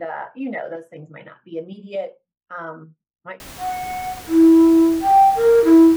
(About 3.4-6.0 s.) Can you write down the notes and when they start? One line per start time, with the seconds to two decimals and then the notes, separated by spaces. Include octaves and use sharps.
3.59 F#5
4.28 E4
5.02 G5
5.36 A#4
5.65 E4